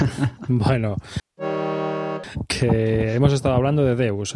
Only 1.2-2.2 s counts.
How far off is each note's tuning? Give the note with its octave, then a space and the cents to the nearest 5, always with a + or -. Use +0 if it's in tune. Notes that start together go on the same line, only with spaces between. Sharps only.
D#3 +20 G3 -5 C#5 +0